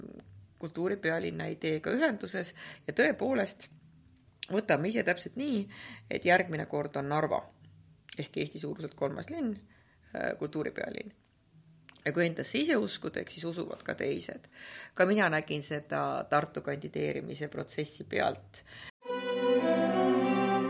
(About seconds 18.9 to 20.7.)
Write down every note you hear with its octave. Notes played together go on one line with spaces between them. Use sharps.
B2 G3 C4 B4
E4
F#4
G4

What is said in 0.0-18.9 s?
kultuuripealinna ideega ühenduses ja tõepoolest võtame ise täpselt nii, et järgmine kord on Narva ehk Eesti suuruselt kolmas linn, äh, kultuuripealinn. ja kui endasse ise uskuda, eks siis usuvad ka teised. ka mina nägin seda Tartu kandideerimise protsessi pealt